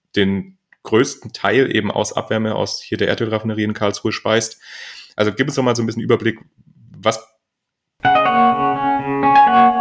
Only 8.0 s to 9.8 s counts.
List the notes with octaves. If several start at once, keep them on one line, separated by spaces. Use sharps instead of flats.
C#3 F#5
D#5
A#3 C#5 F#5
C#3
C#4
C#3
C#4
G#5
A#3 C#5 F#5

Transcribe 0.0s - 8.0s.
den größten Teil eben aus Abwärme aus hier der Erdölraffinerie in Karlsruhe speist. Also gib uns doch mal so ein bisschen Überblick, was,